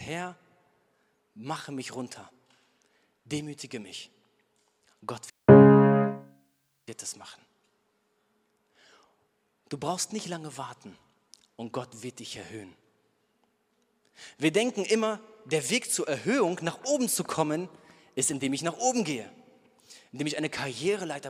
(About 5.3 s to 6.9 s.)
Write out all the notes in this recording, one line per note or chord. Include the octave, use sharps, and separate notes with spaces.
C#3 G#3